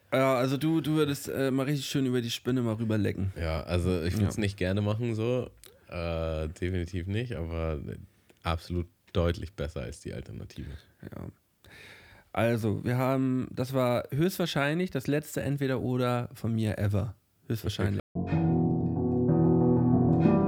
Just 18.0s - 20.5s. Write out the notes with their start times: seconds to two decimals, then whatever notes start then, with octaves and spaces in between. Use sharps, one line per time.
18.15 F#1
18.32 E2
18.48 B2
18.64 F#1
18.80 F#1
18.96 B2
19.12 B2
19.28 E2
19.44 B2
19.61 B2
19.76 B2
19.93 F#1
20.08 E2
20.25 G3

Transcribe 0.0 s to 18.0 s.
ja, also du, du würdest äh, mal richtig schön über die Spinne mal rüberlecken. Ja, also ich würde es Ja. nicht gerne machen so. Äh, definitiv nicht, aber absolut deutlich besser als die Alternative. Ja. Also, wir haben, das war höchstwahrscheinlich das letzte Entweder-Oder von mir ever. Höchstwahrscheinlich.